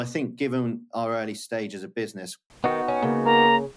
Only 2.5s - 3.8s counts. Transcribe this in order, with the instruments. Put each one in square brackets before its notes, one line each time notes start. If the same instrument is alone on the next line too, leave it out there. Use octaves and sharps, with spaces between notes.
[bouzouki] D#3 [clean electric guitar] B3 D#4 F#4
[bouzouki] C#4
[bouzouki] C#3 [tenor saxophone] A#3
[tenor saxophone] A#3 [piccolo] A#5